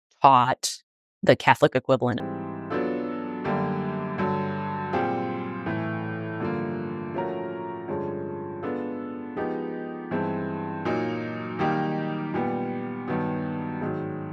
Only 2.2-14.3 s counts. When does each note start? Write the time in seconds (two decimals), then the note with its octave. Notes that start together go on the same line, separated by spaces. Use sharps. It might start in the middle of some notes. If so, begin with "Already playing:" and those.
Already playing: G#2 E3 G3 C4
2.70 F#3 B3 D4 F4 A4
3.44 F#2 D3 G3 A#3
4.18 G2 D3 F#3
4.93 A#2 G3 C4 F4 G#4
5.66 A2 E3 A3
6.40 G2 D3 F3 A#3
7.14 F3 A3 C#4 F#4 A#4
7.88 G2 D3 F3 G#3 C#4
8.63 G#3 B3 D4 F4 A4
9.36 F3 G#3 B3 D#4 G4
10.11 G2 E3 G#3 C4
10.85 A#2 F#3 A#3 D#4
11.59 D#3 G3 A#3 D#4 G4
12.34 A#2 G3 B3
13.08 G2 D#3 F#3 B3
13.81 G#2 D#3 F#3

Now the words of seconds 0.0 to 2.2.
taught the Catholic equivalent